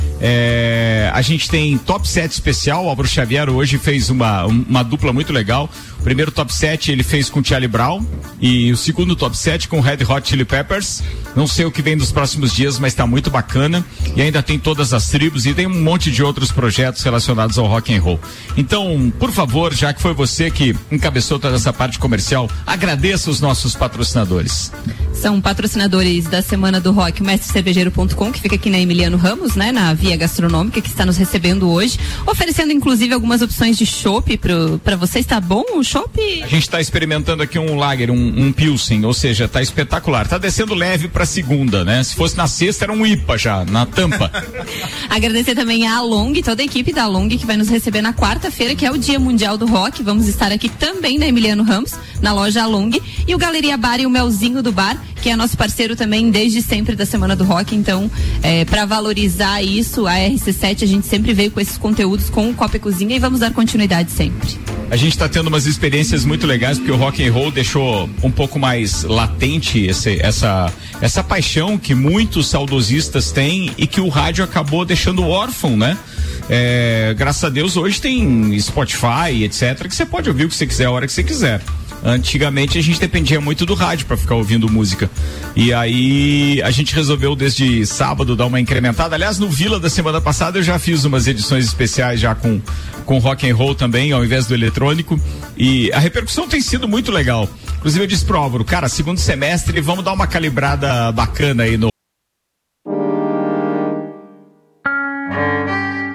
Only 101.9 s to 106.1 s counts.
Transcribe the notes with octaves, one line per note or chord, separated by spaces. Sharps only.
D#3 G3 G#3 A#3 D4 G4
C#4 F6
G2 D3
G4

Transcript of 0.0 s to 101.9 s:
É, a gente tem top 7 especial, o Álvaro Xavier hoje fez uma, um- uma dupla muito legal. O primeiro top 7 ele fez com o Charlie Brown e o segundo top 7 com Red Hot Chili Peppers. Não sei o que vem nos próximos dias, mas tá muito bacana. E ainda tem todas as tribos e tem um monte de outros projetos relacionados ao rock and roll. Então, por favor, já que foi você que encabeçou toda essa parte comercial, Agradeço os nossos patrocinadores. São patrocinadores da Semana do Rock, o mestrecervejeiro.com, que fica aqui na Emiliano Ramos, né, na Via Gastronômica, que está nos recebendo hoje, oferecendo inclusive algumas opções de chopp para vocês. Tá bom o chopp? A gente está experimentando aqui um lager, um, um pilsen, ou seja, tá espetacular. Tá descendo leve para segunda, né? Se fosse na sexta era um IPA já, na tampa. Agradecer também a Along, toda a equipe da Along que vai nos receber na quarta-feira, que é o Dia Mundial do Rock. Vamos estar aqui também na Emiliano Ramos, na loja Along, e o Galeria Bar e o Melzinho do Bar que é nosso parceiro também desde sempre da Semana do Rock. Então, é, para valorizar isso, a RC7 a gente sempre veio com esses conteúdos com o Copa e Cozinha e vamos dar continuidade sempre. A gente está tendo umas experiências muito legais porque o rock and roll deixou um pouco mais latente esse, essa essa paixão que muitos saudosistas têm e que o rádio acabou deixando órfão, né? É, graças a Deus hoje tem Spotify, etc, que você pode ouvir o que você quiser a hora que você quiser. Antigamente a gente dependia muito do rádio para ficar ouvindo música. E aí a gente resolveu desde sábado dar uma incrementada. Aliás, no Vila da semana passada eu já fiz umas edições especiais já com com rock and roll também, ao invés do eletrônico. E a repercussão tem sido muito legal. Inclusive eu disse pro Álvaro, cara, segundo semestre vamos dar uma calibrada bacana aí no